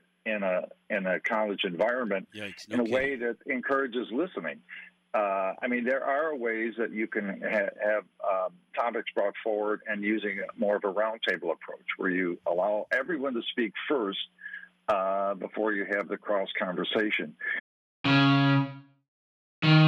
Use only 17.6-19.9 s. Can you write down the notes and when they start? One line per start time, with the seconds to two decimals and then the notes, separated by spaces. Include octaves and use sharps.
18.05 C#3
19.63 D#3